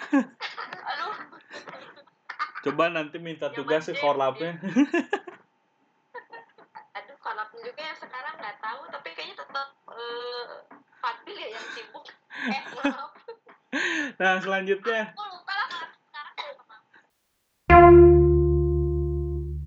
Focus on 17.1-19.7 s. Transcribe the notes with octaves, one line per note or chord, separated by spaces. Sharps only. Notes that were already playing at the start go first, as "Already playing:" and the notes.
D2 F4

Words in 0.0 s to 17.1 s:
Aduh, Coba nanti minta tugas ke Gen korlapnya. aduh korlapnya juga yang sekarang nggak tahu tapi kayaknya tetap eh, Fadil ya yang sibuk. Eh maaf. Nah, selanjutnya, aku lupa lah kalau sekarang apa Bang.